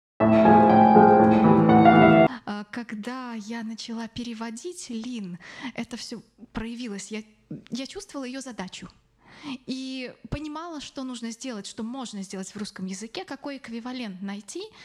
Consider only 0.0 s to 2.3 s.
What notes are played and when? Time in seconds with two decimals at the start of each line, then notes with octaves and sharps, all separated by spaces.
0.20 A2 E5
0.45 F3 G#5
0.48 G#3
0.69 A2 G5
0.95 F3 G#3
1.20 A2
1.44 E3 G3
1.69 A2 F#5
1.85 F5
1.93 E3 G3
2.02 E5